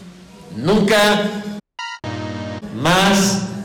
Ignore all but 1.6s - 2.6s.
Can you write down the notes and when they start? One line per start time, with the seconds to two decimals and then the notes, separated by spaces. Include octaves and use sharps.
1.79 A#5 B5 F6
2.04 G2 A#2 D#4